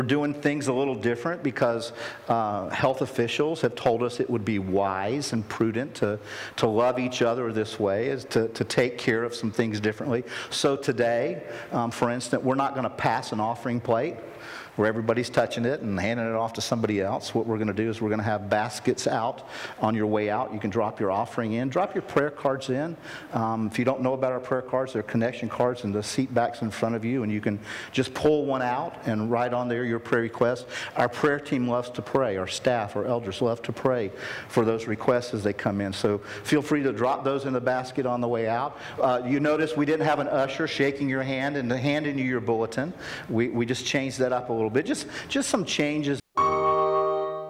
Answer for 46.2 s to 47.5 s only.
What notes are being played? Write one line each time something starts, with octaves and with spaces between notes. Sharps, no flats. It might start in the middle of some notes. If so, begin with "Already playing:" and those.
D#3 G4 D#5 C#6